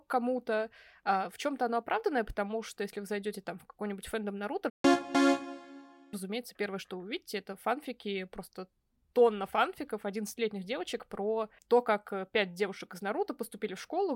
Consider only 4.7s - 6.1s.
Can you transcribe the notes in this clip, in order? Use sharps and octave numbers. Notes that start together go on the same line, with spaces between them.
C#4 F4
C#4 F4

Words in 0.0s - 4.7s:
к кому-то. А в чем-то оно оправданное, потому что если вы зайдете там в какой-нибудь фэндом Наруто,